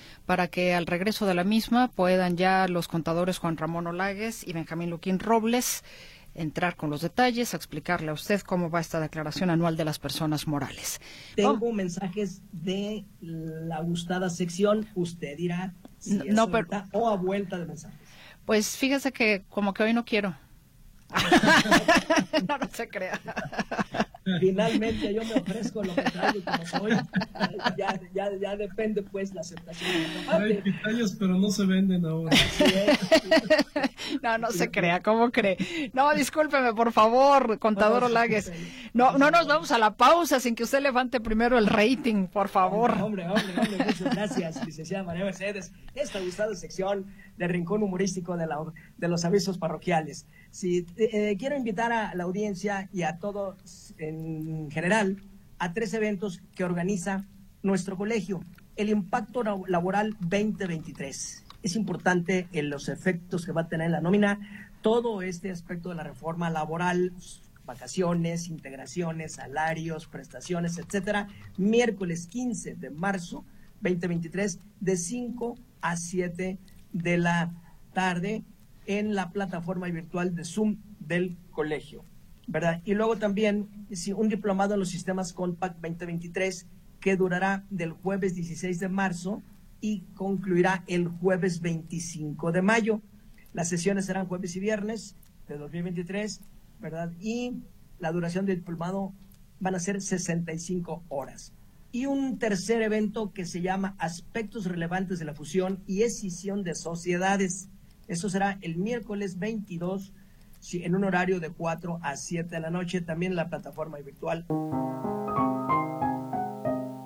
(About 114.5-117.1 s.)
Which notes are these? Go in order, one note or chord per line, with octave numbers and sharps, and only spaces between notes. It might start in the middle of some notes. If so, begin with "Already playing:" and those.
Already playing: D#3
C3
G#3
D#6
C3 C#6
D#3 C6
C3 G#5
G#3 F#5
C3 D#5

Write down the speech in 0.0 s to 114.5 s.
para que al regreso de la misma puedan ya los contadores Juan Ramón Olagues y Benjamín Luquín Robles entrar con los detalles, a explicarle a usted cómo va esta declaración anual de las personas morales. Tengo mensajes de la gustada sección, usted dirá si no, es pero, o a vuelta de mensajes. Pues fíjese que como que hoy no quiero. no, no se crea. Finalmente yo me ofrezco lo que traigo como soy. Ya, ya, ya depende pues la aceptación. Hay pitayos, pero no se venden ahora. no, no se crea, ¿cómo cree? No, discúlpeme, por favor, contador Olagues. No, no nos vamos a la pausa sin que usted levante primero el rating, por favor. Hombre, hombre, hombre, muchas gracias, licenciada María Mercedes. Esta gustada sección de Rincón Humorístico de, la, de los avisos parroquiales. Si eh, quiero invitar a la audiencia y a todos en general a tres eventos que organiza nuestro colegio. El impacto laboral 2023. Es importante en los efectos que va a tener en la nómina todo este aspecto de la reforma laboral, vacaciones, integraciones, salarios, prestaciones, etcétera. Miércoles 15 de marzo 2023 de 5 a 7 de la tarde en la plataforma virtual de Zoom del colegio. ¿verdad? Y luego también un diplomado en los sistemas Compact 2023 que durará del jueves 16 de marzo y concluirá el jueves 25 de mayo. Las sesiones serán jueves y viernes de 2023, ¿verdad? Y la duración del diplomado van a ser 65 horas. Y un tercer evento que se llama Aspectos relevantes de la fusión y escisión de sociedades. Eso será el miércoles 22 en un horario de 4 a 7 de la noche, también en la plataforma virtual